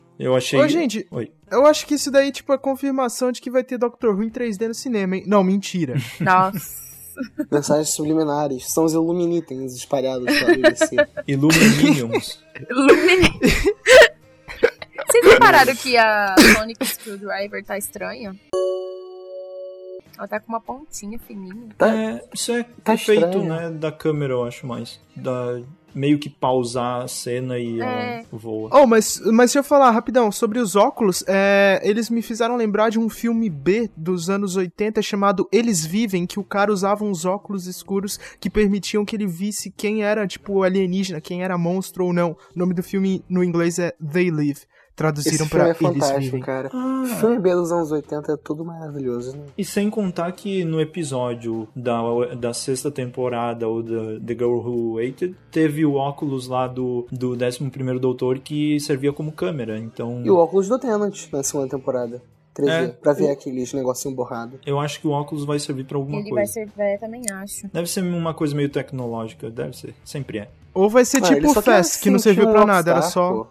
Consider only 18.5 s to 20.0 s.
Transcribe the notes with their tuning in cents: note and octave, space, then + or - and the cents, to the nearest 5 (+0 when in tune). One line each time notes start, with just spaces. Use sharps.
F#4 +0 A4 +0 C#5 +20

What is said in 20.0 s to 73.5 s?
Ela tá com uma pontinha fininha. É, isso é Tá efeito, estranho. né, da câmera, eu acho mais. Da, meio que pausar a cena e É. ela voa. Oh, mas, mas deixa eu falar rapidão sobre os óculos. É, eles me fizeram lembrar de um filme B dos anos 80 chamado Eles Vivem, que o cara usava uns óculos escuros que permitiam que ele visse quem era, tipo, alienígena, quem era monstro ou não. O nome do filme no inglês é They Live. Traduziram filme é Eles fantástico, Vivem. cara. Ah, Filme B dos anos 80 é tudo maravilhoso, né? E sem contar que no episódio da, da sexta temporada, ou da The Girl Who Waited, teve o óculos lá do, do 11º Doutor que servia como câmera, então... E o óculos do Tennant na segunda temporada. 3D, É, pra ver o- aqueles negocinho borrado. Eu acho que o óculos vai servir pra alguma Ele vai coisa. ser. Vai, eu também acho. Deve ser uma coisa meio tecnológica, deve ser. Sempre é. Ou vai ser Ah, tipo o Fast, que não serviu pra nada, era só.